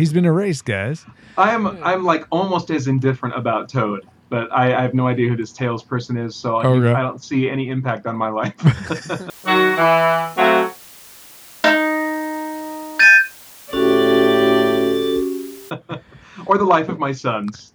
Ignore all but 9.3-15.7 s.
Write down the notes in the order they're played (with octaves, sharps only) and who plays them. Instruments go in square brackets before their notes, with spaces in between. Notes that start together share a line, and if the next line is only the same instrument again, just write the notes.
[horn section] D#3 F#3 F#4
E3
F#3 A3 C4 F4 F#4
[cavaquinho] D#4
[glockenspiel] G6 A6 D#7
[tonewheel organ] G1 A4 [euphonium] A2 [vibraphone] C#4 F#4 [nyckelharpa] G4 D5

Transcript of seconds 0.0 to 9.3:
He's been erased, guys. I am. I'm like almost as indifferent about Toad, but I, I have no idea who this Tails person is, so I, Okay. I don't see any impact on my life